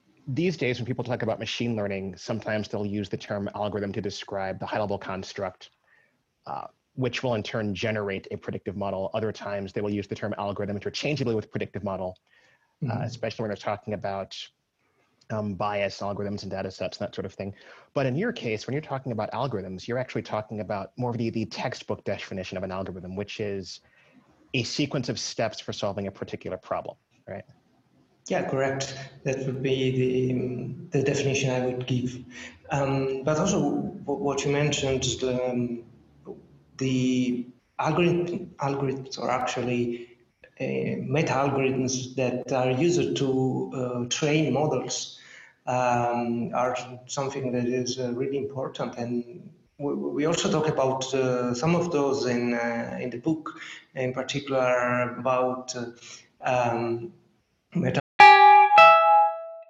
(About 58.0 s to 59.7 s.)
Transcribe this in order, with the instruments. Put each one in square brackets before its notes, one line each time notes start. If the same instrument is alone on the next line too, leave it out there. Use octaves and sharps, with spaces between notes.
[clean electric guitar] G4 [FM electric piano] G#5
[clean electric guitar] E5